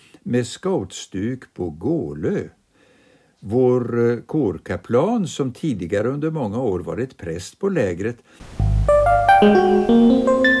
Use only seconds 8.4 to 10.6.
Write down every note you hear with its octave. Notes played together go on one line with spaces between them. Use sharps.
G#1
D5
F5
G5
G#3
F#4
A#3
C4
C5
A6